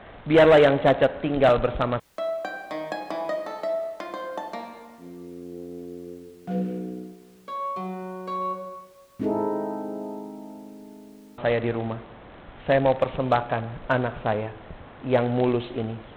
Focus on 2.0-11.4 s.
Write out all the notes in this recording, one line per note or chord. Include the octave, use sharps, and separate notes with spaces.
E5
G5
D#3
G#5
E3
D#5
A4
E5
F4
C5
A5
A#3
F2
B1 F#3 B4
C#5
F#3
C#5
G#3 C4 D#4 E4 G#4 A4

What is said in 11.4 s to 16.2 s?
saya di rumah saya mau persembahkan anak saya yang mulus ini,